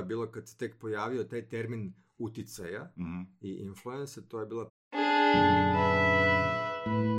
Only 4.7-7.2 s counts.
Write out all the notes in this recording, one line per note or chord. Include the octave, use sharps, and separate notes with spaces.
D4 G#4
F#2 A#2 D3
B4 E5
A2 B4